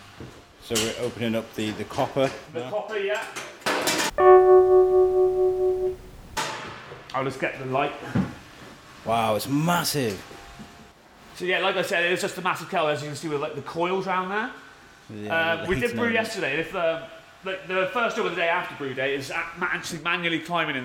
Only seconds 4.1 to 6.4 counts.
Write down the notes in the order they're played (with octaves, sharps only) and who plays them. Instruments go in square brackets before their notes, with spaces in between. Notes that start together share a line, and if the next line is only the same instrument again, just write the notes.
[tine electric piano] F#4 D5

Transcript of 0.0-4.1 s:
So we're opening up the the copper. The now. copper, yeah.